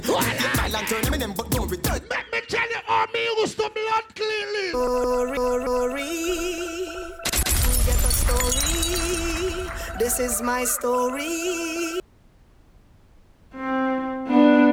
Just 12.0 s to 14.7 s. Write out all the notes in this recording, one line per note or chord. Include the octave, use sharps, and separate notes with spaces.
C4
B3 D4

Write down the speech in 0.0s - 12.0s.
Get my lantern, him, him, but don't return. Let me tell you how me used to blood cleanly. Story, get a story. This is my story.